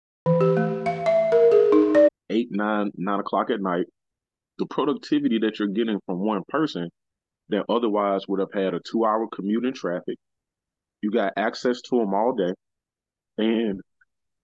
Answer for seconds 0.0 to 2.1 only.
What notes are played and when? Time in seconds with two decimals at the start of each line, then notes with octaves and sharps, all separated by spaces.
0.26 E3
0.41 G4
0.57 A3
0.86 F5
1.06 E5
1.32 A#4
1.52 G#4
1.72 D#4
1.95 D5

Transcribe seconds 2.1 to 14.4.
eight, nine, nine o'clock at night. The productivity that you're getting from one person that otherwise would have had a two hour commute in traffic, you got access to them all day, and